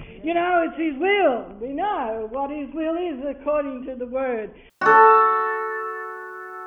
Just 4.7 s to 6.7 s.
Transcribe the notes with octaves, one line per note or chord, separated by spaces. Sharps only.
F#4 A4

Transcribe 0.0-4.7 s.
You know, it's His will. We know what His will is according to the Word.